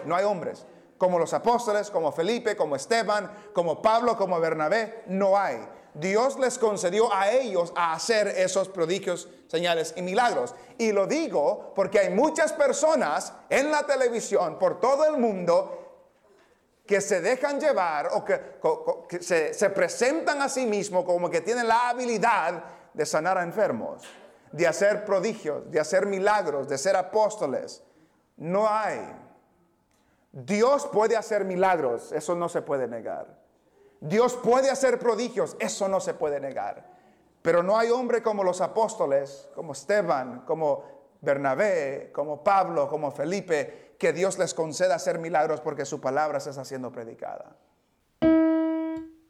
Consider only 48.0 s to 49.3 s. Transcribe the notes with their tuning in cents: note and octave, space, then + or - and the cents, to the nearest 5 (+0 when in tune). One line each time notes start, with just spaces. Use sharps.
E4 -45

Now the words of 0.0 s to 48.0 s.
No hay hombres. Como los apóstoles, como Felipe, como Esteban, como Pablo, como Bernabé. No hay. Dios les concedió a ellos a hacer esos prodigios, señales y milagros. Y lo digo porque hay muchas personas en la televisión por todo el mundo que se dejan llevar o que, se, se, presentan a sí mismos como que tienen la habilidad de sanar a enfermos, de hacer prodigios, de hacer milagros, de ser apóstoles. No hay. Dios puede hacer milagros, eso no se puede negar. Dios puede hacer prodigios, eso no se puede negar. Pero no hay hombre como los apóstoles, como Esteban, como Bernabé, como Pablo, como Felipe, que Dios les conceda hacer milagros porque su palabra se está siendo predicada.